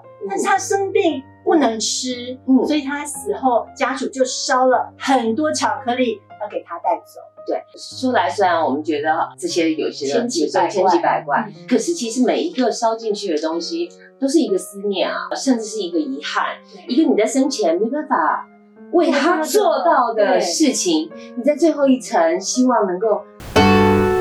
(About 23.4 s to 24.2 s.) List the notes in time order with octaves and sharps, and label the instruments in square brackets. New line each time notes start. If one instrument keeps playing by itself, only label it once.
[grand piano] G2 [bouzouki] F#4 A4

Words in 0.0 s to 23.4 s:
但是他生病不能吃，嗯。所以他死后家属就烧了很多巧克力要给他带走。对，说来虽然我们觉得这些有些千奇百怪。千奇百怪，可是其实每一个烧进去的东西都是一个思念啊，甚至是一个遗憾，一个你在生前没办法为他做到的事情，你在最后一层希望能够